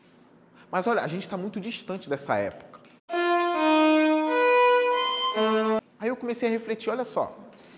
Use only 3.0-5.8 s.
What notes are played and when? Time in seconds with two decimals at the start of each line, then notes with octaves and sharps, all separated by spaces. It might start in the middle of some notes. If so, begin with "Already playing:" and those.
3.11 F4
3.56 D#4
4.28 B4
4.94 C6
5.34 A3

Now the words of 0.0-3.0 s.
Mas olha, a gente está muito distante dessa época.